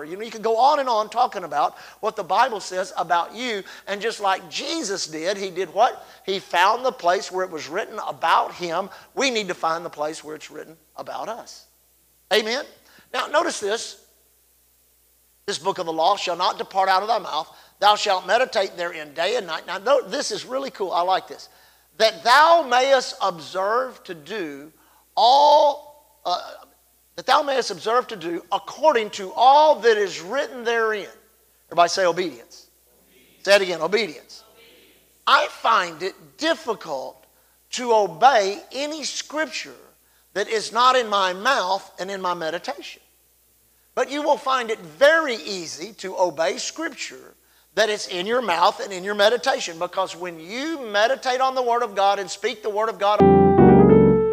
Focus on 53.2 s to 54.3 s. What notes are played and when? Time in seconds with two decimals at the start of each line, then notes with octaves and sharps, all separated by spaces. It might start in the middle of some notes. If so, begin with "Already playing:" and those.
Already playing: F2 D3 G3 C4 G4
53.58 C#2 C#3 F#3 A#3 D4 F#4
53.68 G4
53.79 G#4
53.89 A4